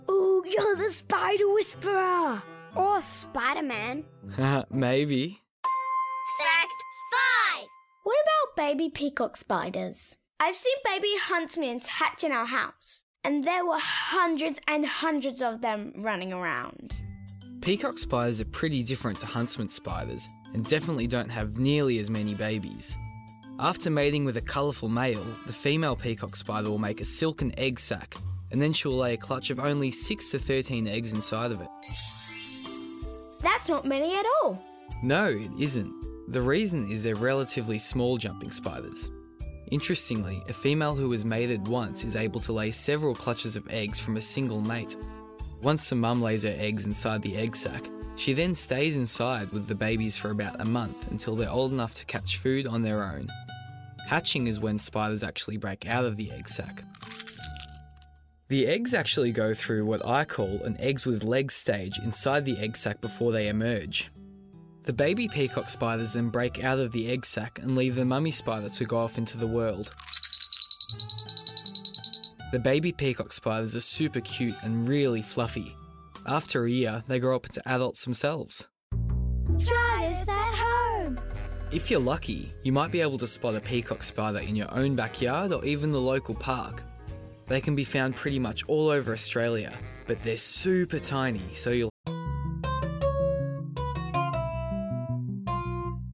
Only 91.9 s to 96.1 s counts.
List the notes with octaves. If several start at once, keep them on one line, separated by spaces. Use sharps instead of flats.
E3 B4
C#2
E3
C#2 C5
E3 D5
C#2 C#5
E3
C#3
E3
C#2 B4
E3 F#4
C#3 F4
B1 E4
B1
G3
B2
B2
G3
B1 F4
B1
B1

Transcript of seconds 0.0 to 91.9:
Ooh, you're the spider whisperer! Or Spider Man. Maybe. Fact 5 What about baby peacock spiders? I've seen baby huntsmen hatch in our house, and there were hundreds and hundreds of them running around. Peacock spiders are pretty different to huntsman spiders and definitely don't have nearly as many babies. After mating with a colourful male, the female peacock spider will make a silken egg sac and then she'll lay a clutch of only 6 to 13 eggs inside of it. That's not many at all. No, it isn't. The reason is they're relatively small jumping spiders. Interestingly, a female who has mated once is able to lay several clutches of eggs from a single mate. Once the mum lays her eggs inside the egg sac, she then stays inside with the babies for about a month until they're old enough to catch food on their own. Hatching is when spiders actually break out of the egg sac. The eggs actually go through what I call an eggs with legs stage inside the egg sac before they emerge. The baby peacock spiders then break out of the egg sac and leave the mummy spider to go off into the world. The baby peacock spiders are super cute and really fluffy. After a year, they grow up into adults themselves. Try this at home. If you're lucky, you might be able to spot a peacock spider in your own backyard or even the local park. They can be found pretty much all over Australia, but they're super tiny, so you'll